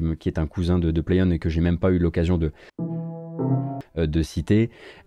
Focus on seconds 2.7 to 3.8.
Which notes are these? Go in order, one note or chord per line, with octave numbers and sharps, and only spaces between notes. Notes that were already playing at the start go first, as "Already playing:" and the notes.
E3
C3
C#3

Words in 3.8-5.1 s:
euh, citer.